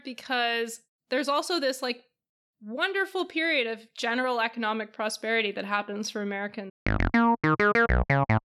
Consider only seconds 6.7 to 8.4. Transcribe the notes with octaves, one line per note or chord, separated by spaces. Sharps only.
G#1
F1
A#3
D#3
G#3
A#3
B1
C#3
A2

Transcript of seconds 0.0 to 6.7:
because there's also this like wonderful period of general economic prosperity that happens for America in